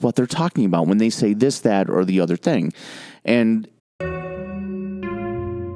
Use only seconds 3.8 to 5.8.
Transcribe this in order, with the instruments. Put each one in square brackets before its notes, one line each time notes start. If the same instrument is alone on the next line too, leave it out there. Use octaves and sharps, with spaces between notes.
[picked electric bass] E2 E3 [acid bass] F#4 [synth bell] C#5
[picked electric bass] G3
[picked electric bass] A1 G#3 [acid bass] F4
[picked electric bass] F#2 A#2